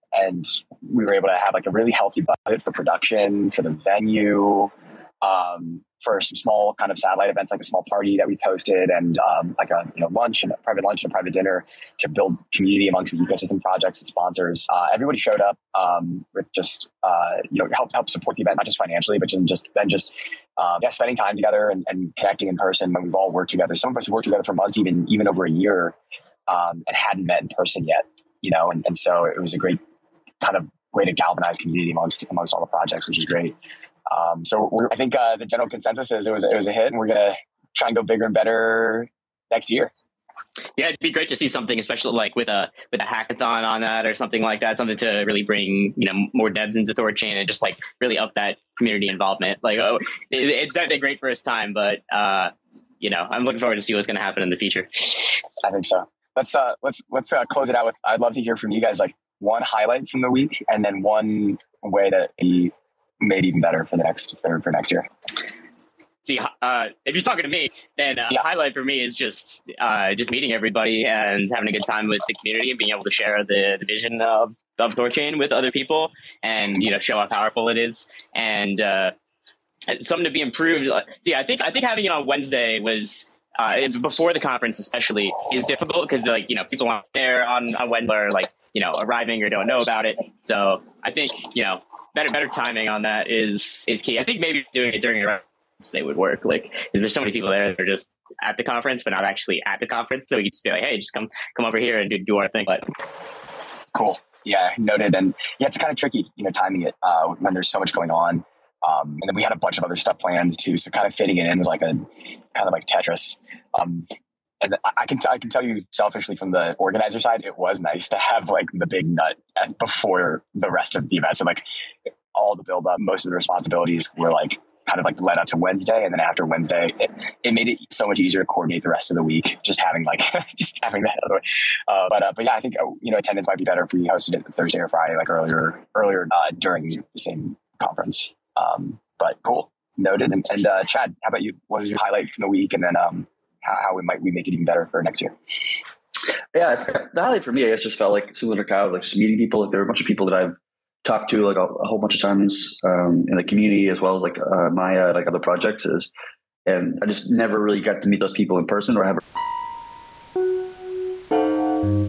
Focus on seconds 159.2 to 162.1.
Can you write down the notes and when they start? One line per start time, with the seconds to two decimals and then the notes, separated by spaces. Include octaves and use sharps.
159.35 A#5 B5
160.36 F#4
161.31 D#4 A4 C5 F5 F#5
161.83 G2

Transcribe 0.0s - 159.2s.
and we were able to have like a really healthy budget for production for the venue. um, for some small kind of satellite events, like a small party that we hosted, and um, like a you know lunch and a private lunch and a private dinner to build community amongst the ecosystem projects and sponsors. Uh, everybody showed up um, with just uh, you know help help support the event, not just financially, but just then just um, yeah, spending time together and, and connecting in person. When we've all worked together, some of us worked together for months, even even over a year, um, and hadn't met in person yet. You know, and, and so it was a great kind of way to galvanize community amongst amongst all the projects, which is great. Um, so I think uh, the general consensus is it was it was a hit, and we're gonna try and go bigger and better next year. Yeah, it'd be great to see something, especially like with a with a hackathon on that or something like that, something to really bring you know more devs into Thorchain and just like really up that community involvement. Like, oh, it, it's definitely a great first time, but uh, you know, I'm looking forward to see what's going to happen in the future. I think so. Let's uh, let's let's uh, close it out with. I'd love to hear from you guys, like one highlight from the week, and then one way that he made even better for the next for, for next year. See, uh, if you're talking to me, then uh, yeah. highlight for me is just uh, just meeting everybody and having a good time with the community and being able to share the, the vision of of Thorchain with other people and you know show how powerful it is and uh, something to be improved. See, I think I think having it on Wednesday was uh, is before the conference especially is difficult because like you know people aren't there on, on Wednesday or like you know arriving or don't know about it. So I think you know better better timing on that is is key. I think maybe doing it during a they would work. Like, is there so many people there that are just at the conference but not actually at the conference? So could just be like, hey, just come come over here and do, do our thing. But cool, yeah, noted. And yeah, it's kind of tricky, you know, timing it uh, when there's so much going on. Um, and then we had a bunch of other stuff planned too, so kind of fitting it in was like a kind of like Tetris. Um, and I can t- I can tell you selfishly from the organizer side, it was nice to have like the big nut before the rest of the event. And like all the build up, most of the responsibilities were like kind of like led up to Wednesday, and then after Wednesday, it, it made it so much easier to coordinate the rest of the week. Just having like just having that other way. Uh, but uh, but yeah, I think uh, you know attendance might be better if we hosted it Thursday or Friday, like earlier earlier uh, during the same conference. Um, but cool, noted. And, and uh, Chad, how about you? What was your highlight from the week, and then um, how, how we might we make it even better for next year? Yeah, the highlight for me, I guess, just felt like similar to Kyle, like just meeting people. Like there were a bunch of people that I've talked to like a, a whole bunch of times um, in the community as well as like uh, Maya, like other projects is. And I just never really got to meet those people in person or have a